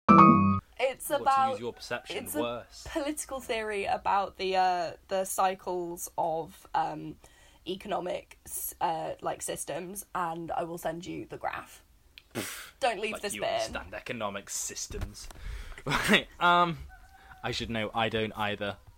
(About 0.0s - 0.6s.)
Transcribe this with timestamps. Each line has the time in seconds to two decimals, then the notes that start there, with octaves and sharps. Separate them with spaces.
0.09 E3 G3 D6 E6
0.18 C#6 D#6
0.29 G2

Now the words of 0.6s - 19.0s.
it's Or to about use your perception, it's a worse. political theory about the uh, the cycles of um, economic uh, like systems, and I will send you the graph. Don't leave like this you bit. understand economic systems. Right. Um, I should know. I don't either.